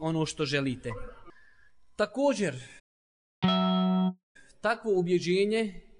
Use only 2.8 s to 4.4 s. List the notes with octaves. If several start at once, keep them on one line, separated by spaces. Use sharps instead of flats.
F#3 E5